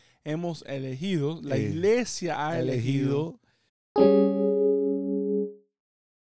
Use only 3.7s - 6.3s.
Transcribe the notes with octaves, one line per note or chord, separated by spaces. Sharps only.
G3 C#4 G#4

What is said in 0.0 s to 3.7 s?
hemos elegido. La Eh, iglesia ha elegido elegido.